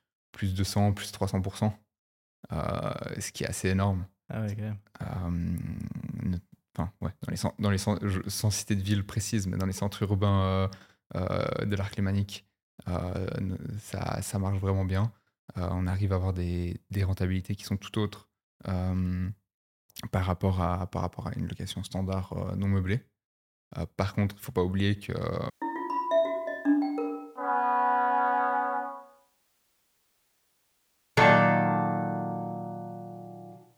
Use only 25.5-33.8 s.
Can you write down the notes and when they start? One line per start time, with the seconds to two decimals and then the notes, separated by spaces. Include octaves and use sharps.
25.62 E4
25.76 F4
25.90 B5
26.11 E5
26.25 F#4
26.47 D#5
26.65 D4
26.82 G5
26.98 A#4
27.38 B3 C#4
31.17 A#2 D#3 F#3 A4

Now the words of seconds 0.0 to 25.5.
plus de 100, plus 300%, euh, ce qui est assez énorme. Ah ouais, quand même. Euh, Enfin, ouais, dans les, dans les je- sans citer de ville précise, mais dans les centres urbains euh, euh, de l'arc lémanique, euh, ça, ça marche vraiment bien. Euh, on arrive à avoir des, des rentabilités qui sont tout autres euh, par, rapport à, par rapport à une location standard euh, non meublée. Par contre, il ne faut pas oublier que